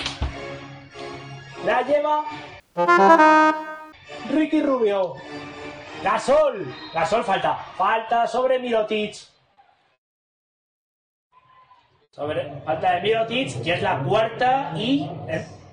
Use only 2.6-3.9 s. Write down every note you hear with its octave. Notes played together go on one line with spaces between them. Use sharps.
F3
F4
G3
E4
D#4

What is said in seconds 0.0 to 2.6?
La lleva